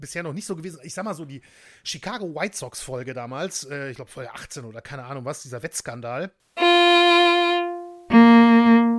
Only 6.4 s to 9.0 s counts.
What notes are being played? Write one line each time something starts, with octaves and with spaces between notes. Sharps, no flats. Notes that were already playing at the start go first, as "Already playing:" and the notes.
F4
A#3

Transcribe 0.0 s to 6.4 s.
bisher noch nicht so gewesen. Ich sag mal so, die Chicago White Sox-Folge damals, äh, ich glaube Folge 18 oder keine Ahnung was, dieser Wettskandal.